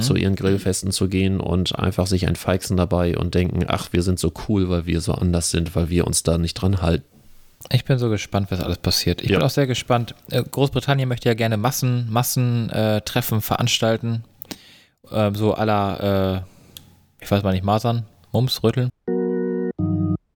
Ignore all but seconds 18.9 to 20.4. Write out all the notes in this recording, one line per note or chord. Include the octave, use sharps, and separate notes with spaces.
F#3 B3 F#4 A#4
G2 D#3 F3 F#3 D#4